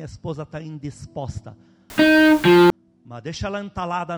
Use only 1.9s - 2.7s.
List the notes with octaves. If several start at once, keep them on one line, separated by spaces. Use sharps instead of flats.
D#4
F3